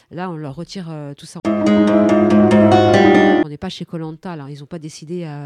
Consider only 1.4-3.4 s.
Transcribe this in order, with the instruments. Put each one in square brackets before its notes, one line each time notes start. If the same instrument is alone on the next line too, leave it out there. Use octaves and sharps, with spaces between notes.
[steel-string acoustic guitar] G#2 [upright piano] E4
[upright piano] D#4
[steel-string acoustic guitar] G#3
[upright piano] D#4
[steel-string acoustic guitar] G#2
[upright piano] E4
[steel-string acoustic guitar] G#2 [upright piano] F4
[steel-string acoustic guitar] G#2
[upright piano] F#4
[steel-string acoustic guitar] G#2
[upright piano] E4
[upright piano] F4 [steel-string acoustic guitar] F#4
[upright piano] F4
[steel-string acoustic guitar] G3
[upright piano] D#4
[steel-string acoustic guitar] D4 [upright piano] F4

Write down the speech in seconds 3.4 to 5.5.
On n'est pas chez Colanta. Ils n'ont pas décidé